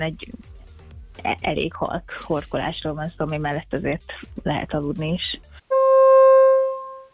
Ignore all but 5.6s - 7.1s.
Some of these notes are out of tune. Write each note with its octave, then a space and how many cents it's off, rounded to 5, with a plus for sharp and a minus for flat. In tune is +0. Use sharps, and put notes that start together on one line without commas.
C5 +25